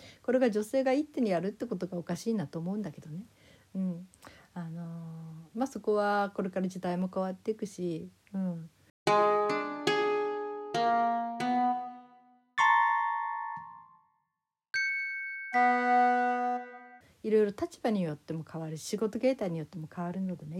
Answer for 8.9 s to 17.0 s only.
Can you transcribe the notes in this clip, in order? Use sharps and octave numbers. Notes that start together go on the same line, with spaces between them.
G#3
D4
G#4
A#3
B3
A5 A#5 C6 C#6 A6
G6 C#7
B3 F#5 B6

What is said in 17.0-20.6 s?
いろいろ立場によっても変わる仕事形態によっても変わるのでね。